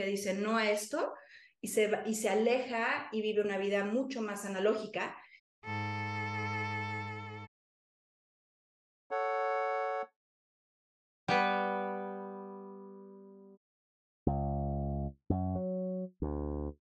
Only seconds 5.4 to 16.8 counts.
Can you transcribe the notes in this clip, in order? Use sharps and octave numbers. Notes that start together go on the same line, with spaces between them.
G#2 A4
A4 C#5 F#5
G3 B3 B4
C#2
F#2
F#3
D2